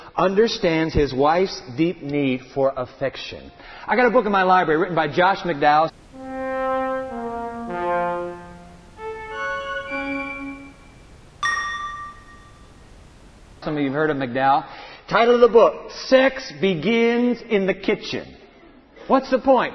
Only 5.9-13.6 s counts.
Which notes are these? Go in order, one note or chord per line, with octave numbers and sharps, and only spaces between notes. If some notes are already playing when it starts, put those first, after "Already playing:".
C4
A#3
F3
A4
C#5 F#6
C#4 D7
D6 A#6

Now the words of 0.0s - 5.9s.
understands his wife's deep need for affection. I got a book in my library written by Josh McDowell.